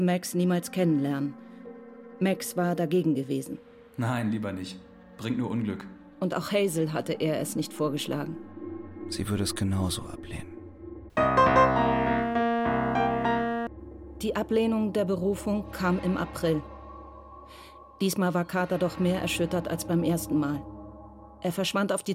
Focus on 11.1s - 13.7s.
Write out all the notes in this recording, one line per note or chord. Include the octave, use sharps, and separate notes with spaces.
C2 D#5 D#6
C5 C6
C2
C5 C6
A#3 A#5
A#3
A#3
C2
A#3 G5
A#3 A#5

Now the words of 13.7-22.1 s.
Die Ablehnung der Berufung kam im April. Diesmal war Carter doch mehr erschüttert als beim ersten Mal. Er verschwand auf die